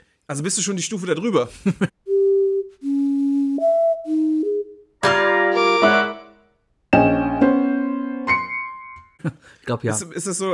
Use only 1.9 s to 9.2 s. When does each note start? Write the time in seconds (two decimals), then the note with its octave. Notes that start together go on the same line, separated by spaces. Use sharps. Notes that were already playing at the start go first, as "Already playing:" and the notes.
2.08 G4
2.83 C#4
3.60 E5
4.06 D#4
4.44 G#4
5.03 G3 F4 D5 F5 A#5 F6 G#6
5.52 A#4 D6
5.82 G#3 E4 C#5 D5 F#5
6.93 A#1 C#4 D#5 G5 G#5 E7
7.41 B3 C#4 C5
8.27 C6 C7 C#7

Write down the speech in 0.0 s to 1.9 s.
also bist du schon die Stufe da drüber.